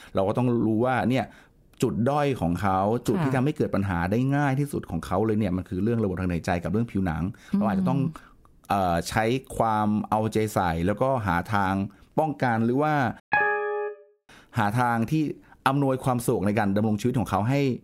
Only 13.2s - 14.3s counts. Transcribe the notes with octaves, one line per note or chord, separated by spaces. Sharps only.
G#4 D5 G#5